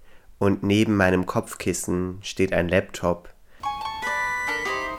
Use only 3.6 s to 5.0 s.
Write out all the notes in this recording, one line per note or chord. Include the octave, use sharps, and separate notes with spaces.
G#5 C#6
A5 C#6
B4 D5 B6
D4 A4 A#4
D#4 E4 G4 C5